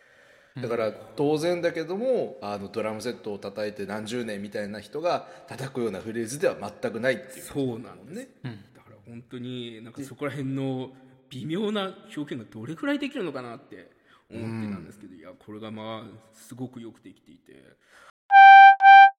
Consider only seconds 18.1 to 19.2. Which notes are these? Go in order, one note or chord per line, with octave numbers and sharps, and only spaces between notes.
G5
G5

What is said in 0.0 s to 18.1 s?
だから当然だけどもあのドラムセットを叩いて何十年みたいな人が叩くようなフレーズでは全くないっていうそうなんです、だから本当になんかそこら辺の微妙な表現がどれくらいできるのかなって思ってたんですけど、いやこれがまあすごくよくできていて